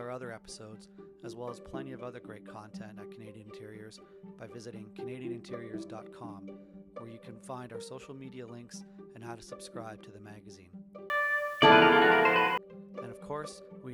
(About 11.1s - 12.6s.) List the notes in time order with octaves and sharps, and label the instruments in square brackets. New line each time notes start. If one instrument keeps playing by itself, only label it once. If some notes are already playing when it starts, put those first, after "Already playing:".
Already playing: [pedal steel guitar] D5
[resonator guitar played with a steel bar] F3 G#3 B3 E4 A4 [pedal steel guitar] D5
[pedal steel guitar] B4
A#4
F4
F#4
A#4
C5
B4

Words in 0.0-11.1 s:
our other episodes, as well as plenty of other great content at Canadian Interiors by visiting CanadianInteriors.com, where you can find our social media links and how to subscribe to the magazine.